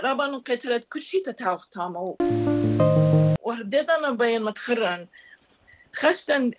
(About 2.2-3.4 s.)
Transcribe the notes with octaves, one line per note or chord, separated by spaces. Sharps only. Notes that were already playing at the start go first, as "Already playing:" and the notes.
Already playing: D4 F4
A2
D4
A2
D#3 C5 D#5
D#3
D#3